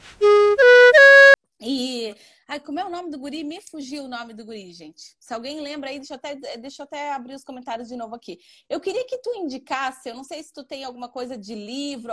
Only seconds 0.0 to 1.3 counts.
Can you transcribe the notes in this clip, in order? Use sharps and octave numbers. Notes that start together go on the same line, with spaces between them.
G#4
C#5
B4
D#5
C#5